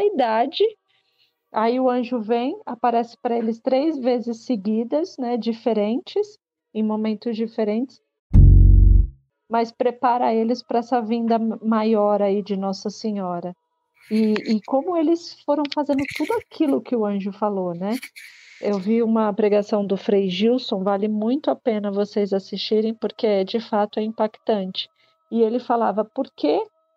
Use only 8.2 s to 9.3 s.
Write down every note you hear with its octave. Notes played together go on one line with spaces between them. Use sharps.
F#1 C#2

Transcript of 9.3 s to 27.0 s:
mas prepara eles para essa vinda maior aí de Nossa Senhora. E, e, como eles foram fazendo tudo aquilo que o anjo falou, né? Eu vi uma pregação do Frei Gilson, vale muito a pena vocês assistirem, porque de fato é impactante. E ele falava: por que